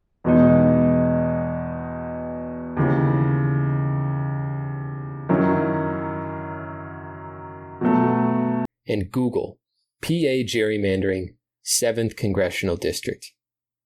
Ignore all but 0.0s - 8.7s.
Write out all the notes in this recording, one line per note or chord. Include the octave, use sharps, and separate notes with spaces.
E2 B2 G#3 D#4
D#2 C#3 E3
F#2 D#3 F#3 C#4 E4
B2 F#3 A3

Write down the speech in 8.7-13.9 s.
and Google PA gerrymandering 7th Congressional District.